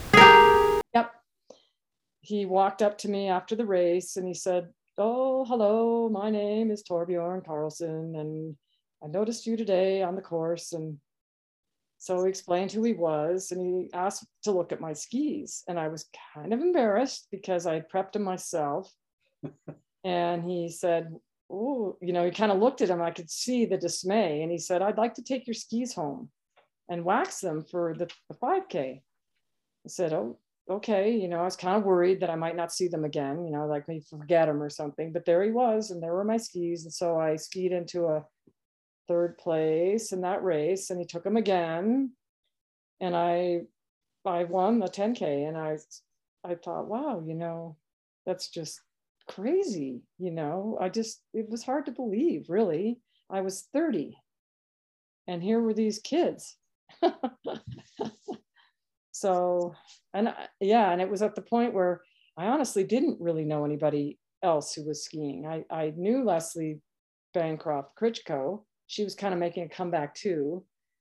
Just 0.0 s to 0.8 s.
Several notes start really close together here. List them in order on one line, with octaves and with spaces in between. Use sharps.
G#4 A#4 G4